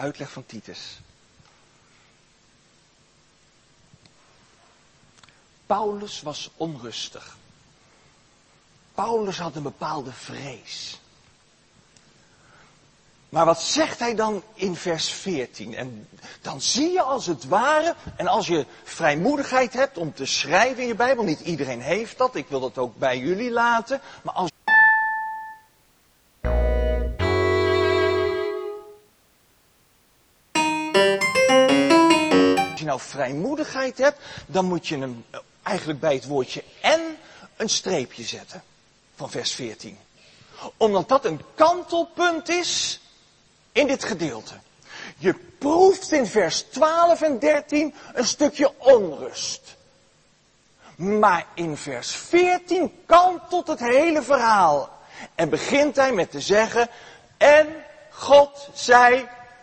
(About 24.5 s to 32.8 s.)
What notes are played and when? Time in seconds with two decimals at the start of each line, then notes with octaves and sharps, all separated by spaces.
24.68 A5
26.44 A#1 B3 D#5
27.19 F#2 E4 F#4 G#4
30.55 D#4
30.95 G3
31.21 C6
31.35 C5
31.49 C4
31.69 C#3
31.90 E4
32.10 D#4
32.31 F#2
32.57 G5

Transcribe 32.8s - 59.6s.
je nou vrijmoedigheid hebt, dan moet je hem eigenlijk bij het woordje en een streepje zetten van vers 14. Omdat dat een kantelpunt is in dit gedeelte. Je proeft in vers 12 en 13 een stukje onrust. Maar in vers 14 kantelt het hele verhaal. En begint hij met te zeggen, en God zij